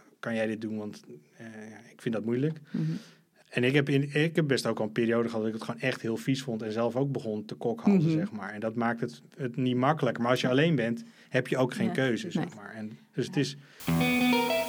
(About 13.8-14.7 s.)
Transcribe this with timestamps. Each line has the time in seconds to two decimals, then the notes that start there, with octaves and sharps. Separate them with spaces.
13.88 E2
14.01 B3
14.21 B3
14.33 A#4
14.50 E5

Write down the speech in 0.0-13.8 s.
kan jij dit doen? Want eh, ik vind dat moeilijk. Mhm. En ik heb, in, ik heb best ook al een periode gehad dat ik het gewoon echt heel vies vond. En zelf ook begon te kokhalzen, Mhm. zeg maar. En dat maakt het, het niet makkelijker. Maar als je alleen bent, heb je ook geen Ja. keuze, zeg maar. En dus het, is,